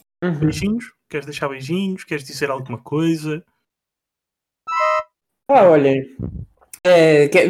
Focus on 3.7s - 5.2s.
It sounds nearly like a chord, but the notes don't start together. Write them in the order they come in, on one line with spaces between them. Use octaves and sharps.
E6 B5 C6 D#5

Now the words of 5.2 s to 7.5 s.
Ah, olhem, é,